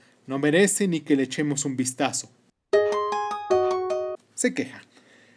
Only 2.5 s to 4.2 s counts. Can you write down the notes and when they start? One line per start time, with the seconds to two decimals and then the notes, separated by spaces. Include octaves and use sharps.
2.73 G#4 D#5
2.92 C6
3.12 G#5
3.31 D#6
3.50 F#4 D#5
3.71 C#6
3.90 D#5